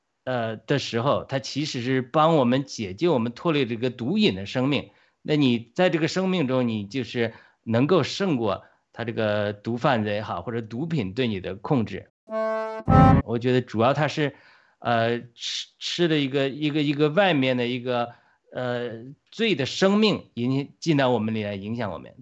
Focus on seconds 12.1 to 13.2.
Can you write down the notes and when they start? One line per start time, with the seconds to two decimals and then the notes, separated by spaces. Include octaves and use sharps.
12.30 A3
12.88 G#1 E2 G2 C#3 C4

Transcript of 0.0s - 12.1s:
呃的时候，他其实是帮我们解救我们脱离这个毒瘾的生命，那你在这个生命中，你就是能够胜过他这个毒贩子也好，或者毒品对你的控制。